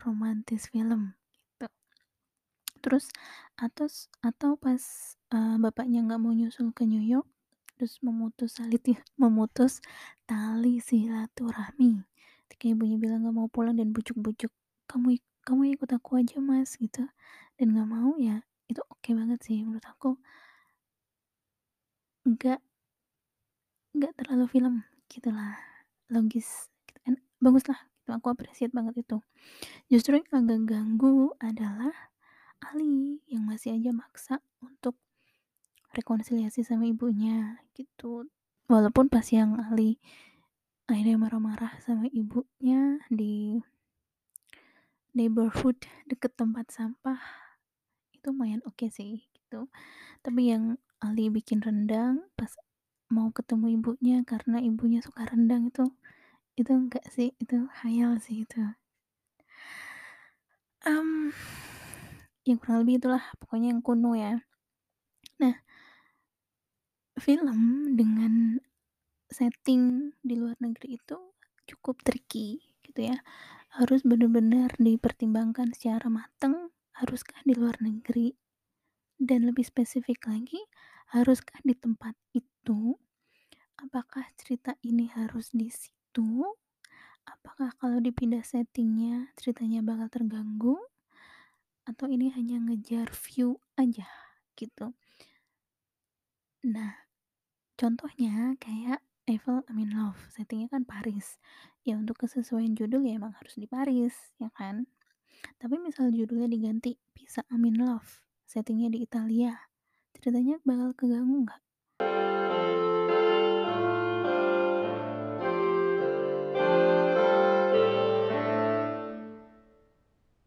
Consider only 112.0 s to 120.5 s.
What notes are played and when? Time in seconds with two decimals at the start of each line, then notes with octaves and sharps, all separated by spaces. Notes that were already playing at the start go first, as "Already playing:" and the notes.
Already playing: G3 C4 F4 A4
112.49 F3 C4 A4
113.07 G3 F4 A4
113.65 A2 A3 F4
114.23 G3 D4 F4 C5
114.81 A2 A3 D4
115.39 F3 C4 G4 C5
115.96 D3 G3 F4 C5
116.54 F3 A3 D4 G4 C5
117.13 G3 F4 A4 C5
117.71 A2 G3 C4 A4
118.29 A2 A3 D4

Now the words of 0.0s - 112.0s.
romantis film, gitu. Terus atos atau pas, eee, bapaknya nggak mau nyusul ke New York, terus memutus saliti memutus tali silaturahmi. Ketika ibunya bilang nggak mau pulang dan bujuk-bujuk, "Kamu "Kamu ikut aku aja Mas," gitu, dan nggak mau ya itu oke banget sih menurut aku. Nggak nggak terlalu film gitulah, logis gitu kan, baguslah itu aku appreciate banget itu. Justru yang agak ganggu adalah Ali yang masih aja maksa untuk rekonsiliasi sama ibunya gitu. Walaupun pas yang Ali akhirnya marah-marah sama ibunya di neighborhood deket tempat sampah, itu lumayan oke sih gitu. Tapi yang Ali bikin rendang pas mau ketemu ibunya karena ibunya suka rendang itu, itu enggak sih, itu khayal sih itu. Mmm, ya kurang lebih itulah pokoknya yang kuno ya. Nah film dengan setting di luar negeri itu cukup tricky gitu ya, harus bener-bener dipertimbangkan secara mateng, haruskah di luar negeri, dan lebih spesifik lagi, haruskah di tempat itu, apakah cerita ini harus di situ, apakah kalau dipindah setting-nya ceritanya bakal terganggu, atau ini hanya ngejar view aja gitu. Nah, contohnya kayak Evel I'm in Love, setting-nya kan Paris, ya untuk kesesuaian judul ya emang harus di Paris, ya kan. Tapi misal judulnya diganti Pisa I'm in Love, setting-nya di Italia, ceritanya bakal keganggu nggak?